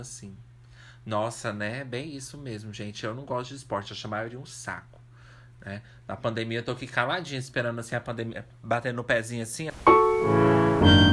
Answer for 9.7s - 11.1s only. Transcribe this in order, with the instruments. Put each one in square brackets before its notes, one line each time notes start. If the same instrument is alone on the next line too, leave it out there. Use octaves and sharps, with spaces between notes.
[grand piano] F#4 A4 C#6
[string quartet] A2 C#3 E3
[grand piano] F#1 D4 [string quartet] G#2 D#3 G6